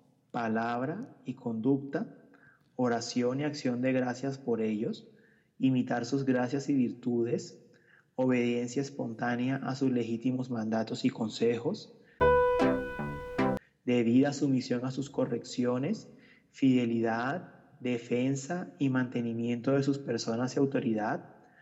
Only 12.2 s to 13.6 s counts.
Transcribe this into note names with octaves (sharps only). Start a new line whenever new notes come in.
D2 B4
C3 G3 C4 E4
D2
C3 G3 C4 E4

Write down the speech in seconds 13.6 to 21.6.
debida sumisión a sus correcciones, fidelidad, defensa y mantenimiento de sus personas y autoridad,